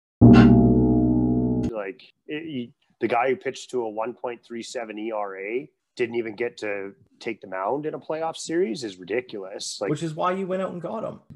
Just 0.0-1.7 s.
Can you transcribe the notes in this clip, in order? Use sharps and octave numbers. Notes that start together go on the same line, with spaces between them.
B1 A#2 G3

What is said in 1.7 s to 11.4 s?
Like it, the guy who pitched to a 1.37 ERA didn't even get to take the mound in a playoff series is ridiculous. Like, Which is why you went out and got him.